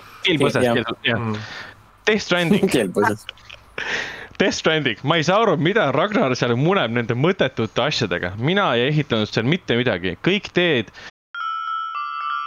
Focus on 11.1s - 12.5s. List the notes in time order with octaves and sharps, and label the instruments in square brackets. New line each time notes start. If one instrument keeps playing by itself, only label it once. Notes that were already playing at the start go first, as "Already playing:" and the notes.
[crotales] F6
E6
E6
D6
E6
F6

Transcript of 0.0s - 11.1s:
keel põses, keel, jah mm.. Death Stranding keel põses Death Stranding, ma ei saa aru, mida Ragnar seal muneb nende mõttetute asjadega. mina ei ehitanud seal mitte midagi, kõik teed